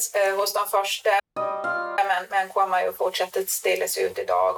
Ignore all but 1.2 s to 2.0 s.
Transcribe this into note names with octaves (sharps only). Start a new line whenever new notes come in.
G3 D#5
F4 F5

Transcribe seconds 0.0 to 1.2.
eh, hos de första